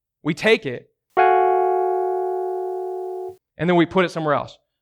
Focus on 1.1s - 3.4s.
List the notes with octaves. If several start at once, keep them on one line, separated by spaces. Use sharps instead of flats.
F#4 A4 F5 F#5 G#5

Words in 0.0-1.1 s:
We take it,